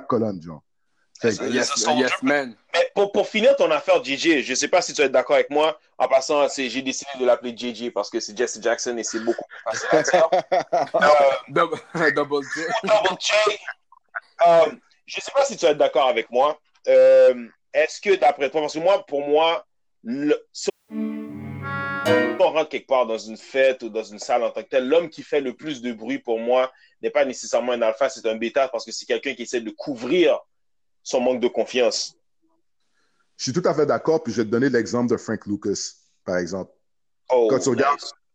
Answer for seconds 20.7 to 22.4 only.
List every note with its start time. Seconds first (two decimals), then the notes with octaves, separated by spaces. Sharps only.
20.90 A3 D4
21.26 G2 C#3 G3
21.63 C#4
22.06 A#3 B3 D#4 F4 F#4 A#4 B4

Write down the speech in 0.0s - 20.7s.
de colonne, genre. Yes, yes, man. Mais pour, pour finir ton affaire JJ, je sais pas si tu être d'accord avec moi. En passant, j'ai décidé de l'appeler JJ parce que c'est Jesse Jackson et c'est beaucoup plus facile. Euh, Double, double J. Double J. Euh, je sais pas si tu être d'accord avec moi. Euh, est-ce que d'après toi, parce que moi, pour moi, le- si